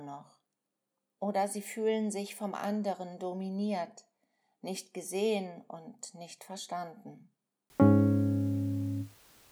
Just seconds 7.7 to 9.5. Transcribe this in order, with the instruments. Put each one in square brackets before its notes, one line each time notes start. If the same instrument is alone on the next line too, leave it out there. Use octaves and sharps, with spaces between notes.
[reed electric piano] G#2 C#4